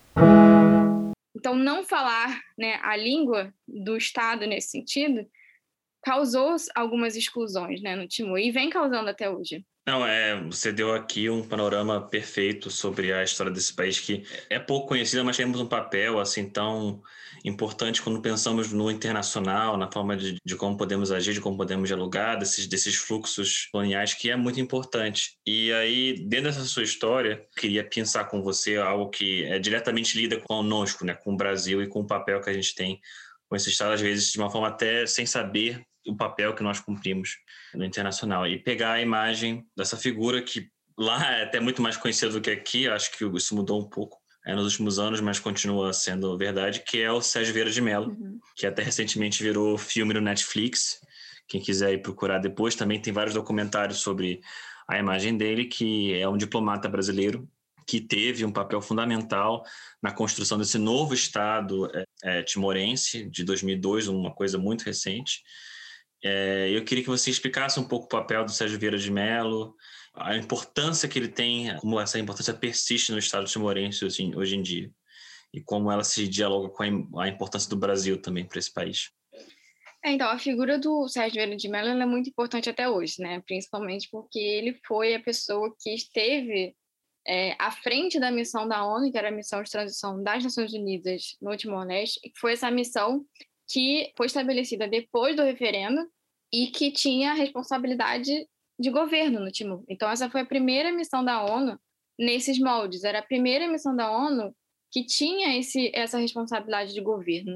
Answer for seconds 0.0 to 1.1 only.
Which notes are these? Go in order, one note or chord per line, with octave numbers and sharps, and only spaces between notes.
E3 G#3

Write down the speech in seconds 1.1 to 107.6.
Então não falar, né, a língua do Estado nesse sentido causou algumas exclusões, né, no Timor e vem causando até hoje. Não, é, você deu aqui um panorama perfeito sobre a história desse país que é pouco conhecida, mas temos um papel assim tão importante quando pensamos no internacional, na forma de, de como podemos agir, de como podemos dialogar, desses, desses fluxos coloniais, que é muito importante. E aí, dentro dessa sua história, queria pensar com você algo que é diretamente lida conosco, né, com o Brasil e com o papel que a gente tem com esse Estado, às vezes de uma forma até sem saber o papel que nós cumprimos no internacional e pegar a imagem dessa figura que lá é até muito mais conhecida do que aqui, acho que isso mudou um pouco é, nos últimos anos, mas continua sendo verdade, que é o Sérgio Vieira de Mello, uhum. que até recentemente virou filme no Netflix. Quem quiser ir procurar depois, também tem vários documentários sobre a imagem dele, que é um diplomata brasileiro que teve um papel fundamental na construção desse novo Estado é, é, timorense de 2002, uma coisa muito recente, é, eu queria que você explicasse um pouco o papel do Sérgio Vieira de Mello, a importância que ele tem, como essa importância persiste no Estado timorense hoje, hoje em dia, e como ela se dialoga com a, importância do Brasil também para esse país. É, então, a figura do Sérgio Vieira de Mello é muito importante até hoje, né? principalmente porque ele foi a pessoa que esteve é, à frente da missão da ONU, que era a missão de transição das Nações Unidas no Timor-Leste, e foi essa missão que foi estabelecida depois do referendo e que tinha responsabilidade de governo no Timor. Então, essa foi a primeira missão da ONU nesses moldes. Era a primeira missão da ONU que tinha esse, essa responsabilidade de governo.